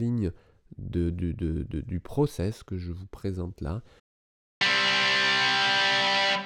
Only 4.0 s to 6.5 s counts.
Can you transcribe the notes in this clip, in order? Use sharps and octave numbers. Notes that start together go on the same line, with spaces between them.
G3 C4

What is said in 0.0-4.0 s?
lignes du process que je vous présente là,